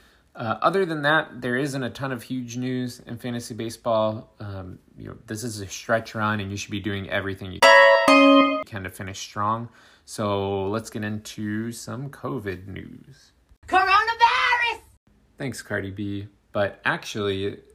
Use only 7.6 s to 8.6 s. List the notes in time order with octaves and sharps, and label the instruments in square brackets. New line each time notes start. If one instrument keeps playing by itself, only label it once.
[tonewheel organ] C#5 B5 [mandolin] E5 A#5
[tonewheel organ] C#4 C6 [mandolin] D#5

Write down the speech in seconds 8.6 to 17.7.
can to finish strong. So let's get into some COVID news. Coronavirus! Thanks, Cardi B. But actually,